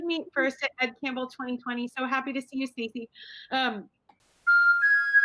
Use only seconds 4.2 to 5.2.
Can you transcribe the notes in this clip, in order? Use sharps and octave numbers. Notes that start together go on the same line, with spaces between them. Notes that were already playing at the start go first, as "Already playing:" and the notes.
F6
G#6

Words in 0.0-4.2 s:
meet first at Ed Campbell 2020. So happy to see you, Stacy. Um,